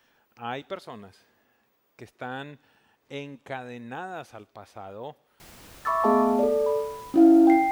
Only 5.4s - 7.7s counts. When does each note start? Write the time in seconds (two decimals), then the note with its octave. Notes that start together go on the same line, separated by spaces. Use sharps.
5.85 E5 B5 C#6 D6 E6 A6
6.04 A3 B3 G#4 D#5 F5 A5
6.39 A4 D5
6.66 B5
7.14 C#4 E4 F5
7.47 G5 C7